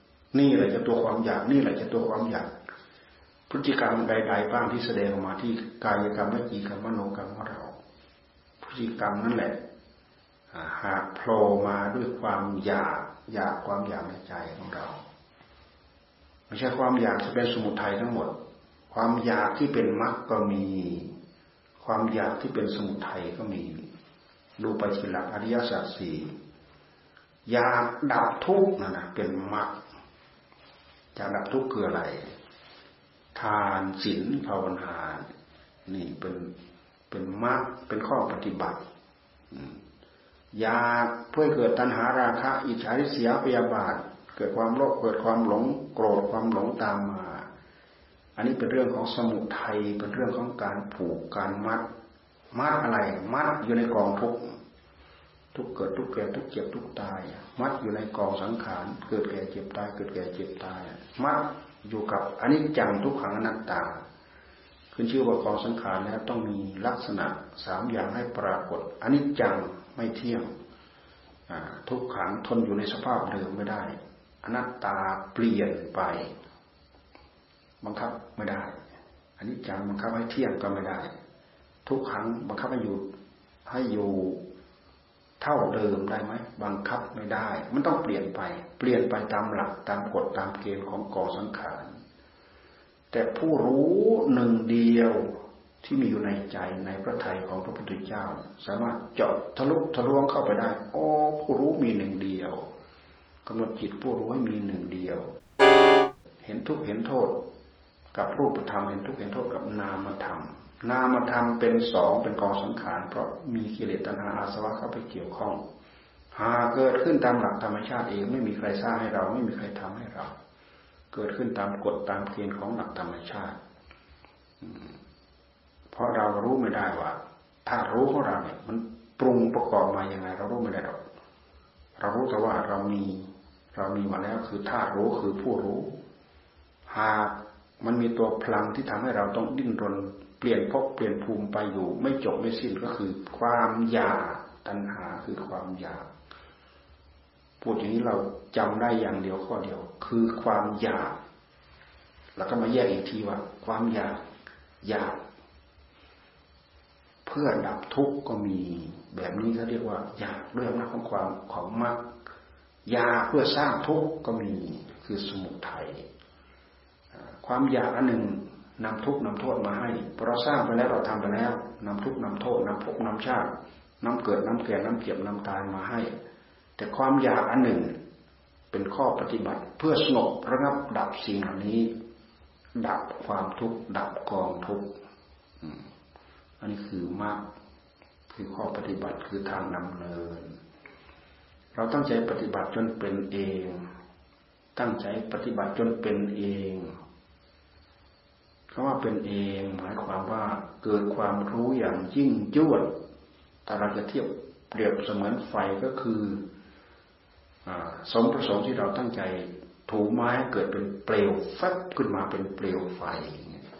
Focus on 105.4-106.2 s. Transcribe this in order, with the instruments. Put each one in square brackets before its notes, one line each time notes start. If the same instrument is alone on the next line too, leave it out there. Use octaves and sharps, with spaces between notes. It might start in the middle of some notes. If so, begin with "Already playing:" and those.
[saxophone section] C#3 G#3 D4 F#4 G4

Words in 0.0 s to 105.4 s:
นี่แหละจะตัวความอยากนี่แหละจะตัวความอยากพฤติกรรมใด ๆ บ้างที่แสดงออกมาที่กายกรรมวิจีกรรมมโนกรรมของเราพฤติกรรมนั่นแหละหากโผล่มาด้วยความอยากอยากความอยากในใจของเราไม่ใช่ความอยากจะเป็นสมุทัยทั้งหมดความอยากที่เป็นมรรคก็มีความอยากที่เป็นสมุทัยก็มีดูไปทีหลักอริยสัจสี่อยากดับทุกข์นั่นนะเป็นมรรคอยากดับทุกข์คืออะไรทานศีลภาวนานี่เป็นเป็นมรรคเป็นข้อปฏิบัติอยากเพื่อเกิดตัณหาราคะ อิจฉาริษยาพยาบาทเกิดความโลภเกิดความหลงโกรธความหลงตามมาอันนี้เป็นเรื่องของสมุทัยเป็นเรื่องของการผูกการมัดมัดอะไรมัดอยู่ในกองทุกทุกเกิดทุกแก่ทุกเจ็บทุกตายมัดอยู่ในกองสังขาร เกิดแก่เจ็บตาย เกิดแก่เจ็บตายมัดอยู่กับอันนี้จังทุกขังอนัตตาขึ้นชื่อว่ากองสังขารแล้วต้องมีลักษณะสามอย่างให้ปรากฏอันนี้จังไม่เที่ยงทุกขังทนอยู่ในสภาพเดิมไม่ได้อนัตตาเปลี่ยนไปบังคับไม่ได้อันนี้จังบังคับให้เที่ยงก็ไม่ได้ทุกขังบังคับให้อยู่ให้อยู่เท่าเดิมได้ไหมบังคับไม่ได้ มันต้องเปลี่ยนไปเปลี่ยนไปตามหลักตามกฎตามเกณฑ์ของกองสังขารแต่ผู้รู้หนึ่งเดียวที่มีอยู่ในใจในพระทัยของพระพุทธเจ้าสามารถเจาะทะลุทะลวงเข้าไปได้โอ้ผู้รู้มีหนึ่งเดียวกำหนดจิตผู้รู้ให้มีหนึ่งเดียว